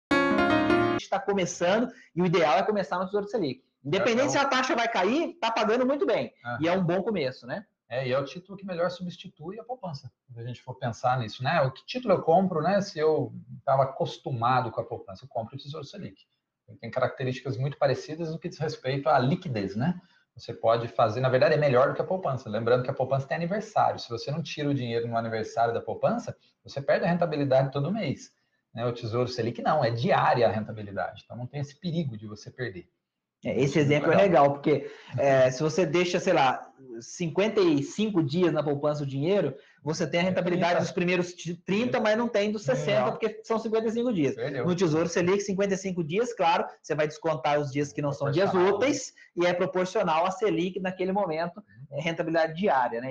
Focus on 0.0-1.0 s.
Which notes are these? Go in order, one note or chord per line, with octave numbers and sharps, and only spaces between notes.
F3 C#4
G#3
F4
A#2 D#4
A#2 F4